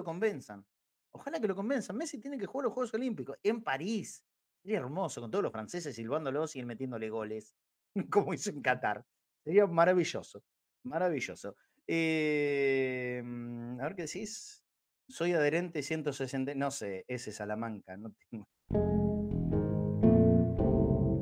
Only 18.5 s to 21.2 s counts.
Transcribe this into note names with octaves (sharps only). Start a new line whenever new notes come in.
F1 G#3
E1
G#2 D#3 G#3
F2 A#2 A3
F#1 C2 A2 C3